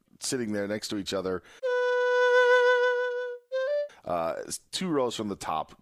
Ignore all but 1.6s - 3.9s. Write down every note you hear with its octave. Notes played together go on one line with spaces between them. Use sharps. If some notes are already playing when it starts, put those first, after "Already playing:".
C5
B4
C5
D5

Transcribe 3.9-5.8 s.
uh, two rows from the top.